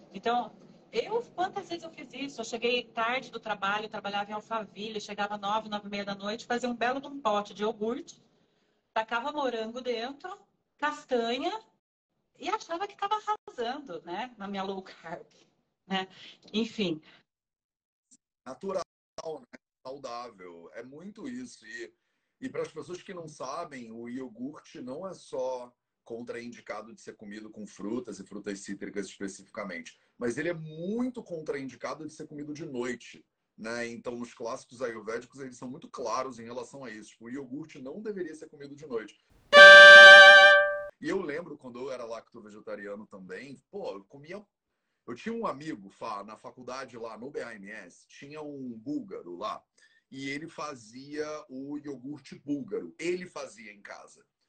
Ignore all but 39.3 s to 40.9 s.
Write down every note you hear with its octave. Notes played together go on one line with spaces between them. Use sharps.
D5 G5